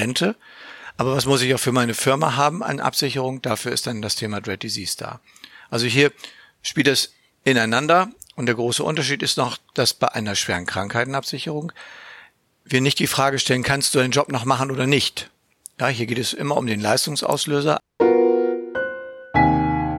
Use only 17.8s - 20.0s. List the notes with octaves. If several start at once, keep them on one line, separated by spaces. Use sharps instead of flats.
B3 F4 F#4 A#4
C5 F#6
D#2 C3 G#5 B6